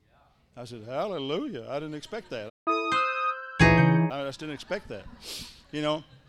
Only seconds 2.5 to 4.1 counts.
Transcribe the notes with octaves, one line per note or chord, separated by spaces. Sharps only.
E4 A4 D#6
C5 E6 F#6 G6
A1 D2 A#2 E3 D#4 G#4 C#5
C#3 G6 C#7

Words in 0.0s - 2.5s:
I said, Hallelujah. I didn't expect that.